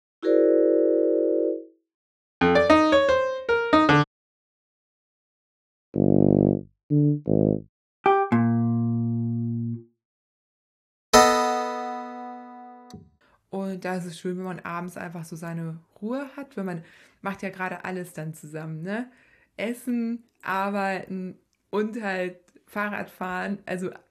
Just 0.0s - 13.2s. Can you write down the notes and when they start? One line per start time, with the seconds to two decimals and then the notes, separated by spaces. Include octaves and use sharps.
0.23 E4 F#4 G#4 A#4 C5 D5
2.41 F2
2.55 D5
2.70 D#4
2.92 C#5
3.09 C5
3.49 A#4
3.73 D#4
3.89 D3
5.95 G1
6.90 D3
7.27 G#1
8.06 G4
8.32 A#2
11.14 B3 A4 D#5